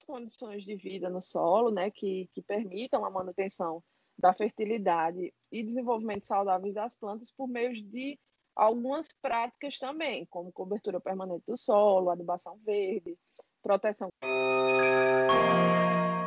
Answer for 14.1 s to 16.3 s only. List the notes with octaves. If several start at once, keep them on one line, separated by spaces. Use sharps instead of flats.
C3 D#6
G#6 D7
F3 A#3 D#5 C#6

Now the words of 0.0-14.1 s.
condições de vida no solo, né, que, que permitam a manutenção da fertilidade e desenvolvimento saudável das plantas por meio de algumas práticas também, como cobertura permanente do solo, adubação verde, proteção